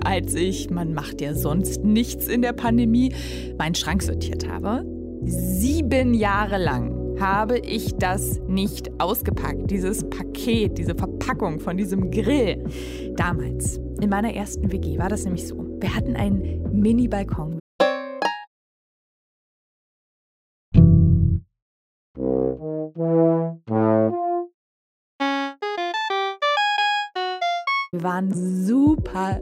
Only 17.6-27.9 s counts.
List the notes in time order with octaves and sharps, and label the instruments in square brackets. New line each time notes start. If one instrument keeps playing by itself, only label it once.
[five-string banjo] C4 C#5 D5
G#5 A#5
[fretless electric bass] E1 F#2 C3 E3
[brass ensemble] C2
D#3
E3
A2
F4
[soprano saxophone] C#4
G#4
F4
A5
G4
D5
G#5
G#5
F#4
F5
C#6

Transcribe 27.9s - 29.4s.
Wir waren super